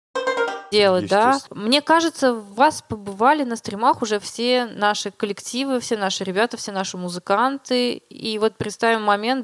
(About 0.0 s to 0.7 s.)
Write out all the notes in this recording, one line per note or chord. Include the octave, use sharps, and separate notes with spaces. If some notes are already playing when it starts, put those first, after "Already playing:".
C5
C5
A#4
G4